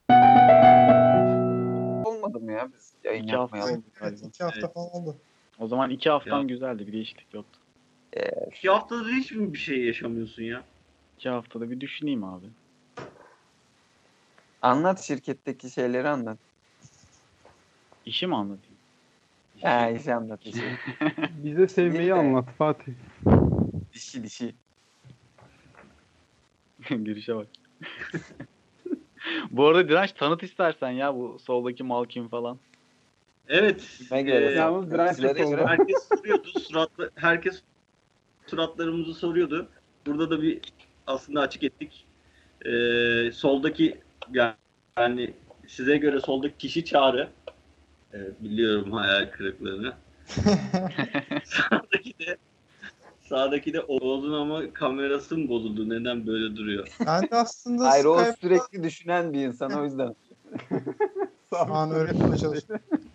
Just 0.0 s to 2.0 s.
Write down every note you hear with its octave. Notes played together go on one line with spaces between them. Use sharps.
B2 F#5
G5
B2 F#5
E5
B2 F#5
B2 E5
F#3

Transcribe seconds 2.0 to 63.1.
olmadı mı ya biz yayın İki hafta yapmayalım? oldu Evet, iki hafta Evet. falan oldu. O zaman iki haftan Ya. güzeldi bir değişiklik yoktu. Ee, İki haftadır hiç mi bir şey yaşamıyorsun ya? İki haftada bir düşüneyim abi. anlat şirketteki şeyleri anlat. İşi mi anlatayım? Ha işi anlat işi. Bize sevmeyi anlat Fatih. dişi dişi. Girişe bak. Bu arada Direnç tanıt istersen ya bu soldaki mal kim falan. Evet. Göre? e, Yalnız direnç oldu. herkes soruyordu. Suratlı, herkes suratlarımızı soruyordu. Burada da bir aslında açık ettik. E, soldaki yani size göre soldaki kişi Çağrı. Evet biliyorum hayal kırıklığını. sağdaki de sağdaki de Oğuz'un ama kamerası mı bozuldu? Neden böyle duruyor? Ben de aslında Hayır o Skype'da sürekli düşünen bir insan o yüzden. şu an öğretmeye çalışıyorum.